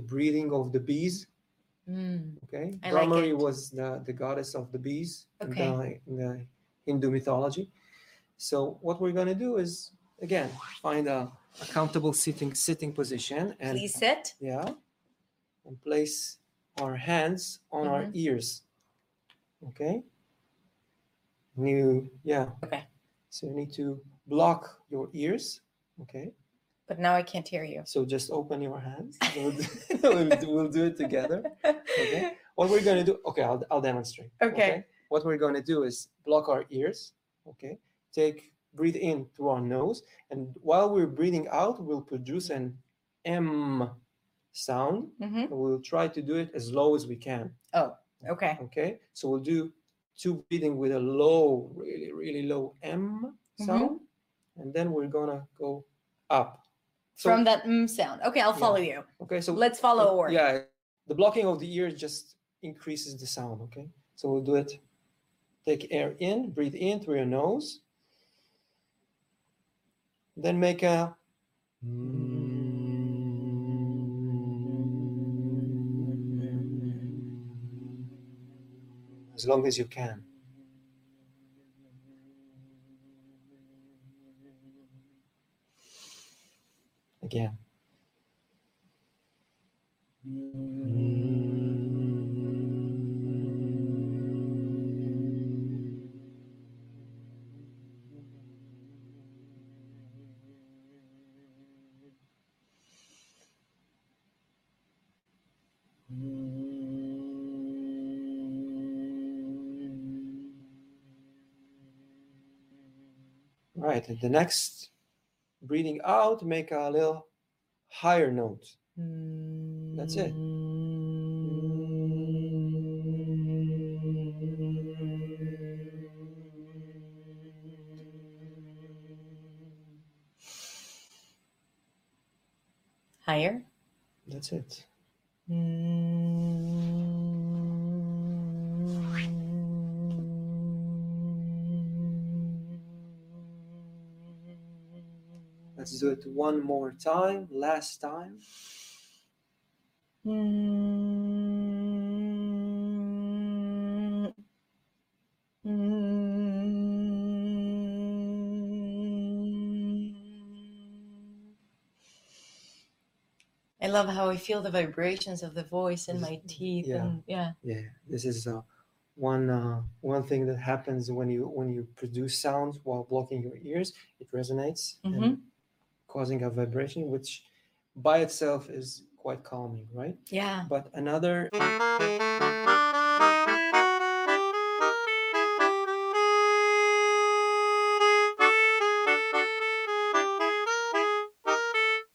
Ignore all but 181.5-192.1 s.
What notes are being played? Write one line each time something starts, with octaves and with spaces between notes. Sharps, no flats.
G#3
D3 F#3 A3
A#3
E3 G#3
A3
D3 F#3 A3
G3 A#3 D4
D4
G3 A#3 D#4
G3 A3 E4
A#3 D#4 F#4
F#4
D4 E4 G4
G#4
D#4 G4 A#4
A4
E4 G#4
D4 E4 G4
G4
G#4
G#4
D4 F#4 A4
G#4
D4 F#4 A4
D4 F#4 A4
A4
G#4
D4 E4 G4
E4 G#4
A#4
E4 G#4
D#4 G4 A#4
A4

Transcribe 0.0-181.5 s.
breathing of the bees. Mm. Okay. I like Bhramari it. was the, the goddess of the bees in, Okay. the, in the Hindu mythology. So what we're gonna do is again find a, a comfortable sitting sitting position and Please sit. yeah. And place our hands on our Mm-hmm. ears. Okay? You yeah. Okay. so you need to block your ears. Okay? But now I can't hear you. so just open your hands. We'll do, we'll do- we'll do it together. Okay? What we're going to do okay I'll, I'll demonstrate. Okay. what we're going to do is block our ears. Okay? Take breathe in through our nose and while we're breathing out we'll produce an m sound. Hmm and we'll try to do it as low as we can. Oh, Okay. okay? So we'll do two breathing with a low really really low m sound and then we're gonna go up. So From that M sound. Okay, I'll follow you. okay so Let's follow yeah the blocking of the ear just increases the sound okay? So we'll do it. Take air in breathe in through your nose then make a as long as you can. Again. The next breathing out, make a little higher note. That's it. Higher. That's it. Mm. Let's do it one more time. Last time. I love how I feel the vibrations of the voice in my teeth yeah. and yeah. Yeah, this is uh, one uh, one thing that happens when you when you produce sounds while blocking your ears. It resonates and causing a vibration, which by itself is quite calming, right? Yeah. But another